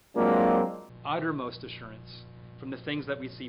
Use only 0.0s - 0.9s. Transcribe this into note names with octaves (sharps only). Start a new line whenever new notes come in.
F#3 G#3 A#3 C4 D4 F4